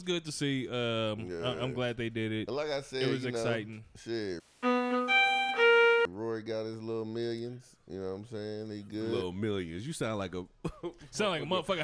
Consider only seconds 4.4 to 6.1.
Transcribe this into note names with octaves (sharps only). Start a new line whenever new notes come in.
B3
G5
A#4